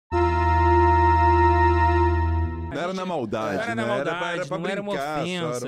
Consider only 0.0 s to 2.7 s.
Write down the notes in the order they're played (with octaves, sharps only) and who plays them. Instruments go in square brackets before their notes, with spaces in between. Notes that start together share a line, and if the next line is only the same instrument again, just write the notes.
[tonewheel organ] E2 [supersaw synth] F4 E6 [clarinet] A#5